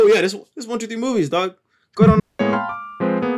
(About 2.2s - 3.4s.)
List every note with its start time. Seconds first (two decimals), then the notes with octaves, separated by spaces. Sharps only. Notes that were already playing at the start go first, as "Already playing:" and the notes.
2.39 A2 G#3 A#3 B3 C#5
2.53 F5 G5 A5 B5 C6 F6
2.69 D6
3.00 F3 G#3 C4 B4 C5
3.22 A#3 B3 G#4